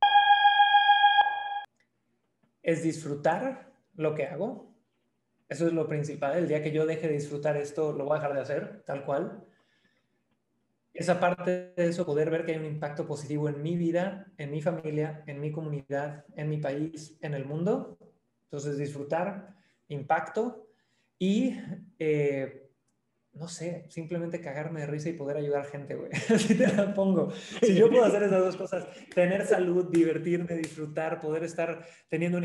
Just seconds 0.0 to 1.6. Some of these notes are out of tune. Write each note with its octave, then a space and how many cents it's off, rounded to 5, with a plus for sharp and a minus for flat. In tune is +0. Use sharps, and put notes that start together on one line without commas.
G#5 -25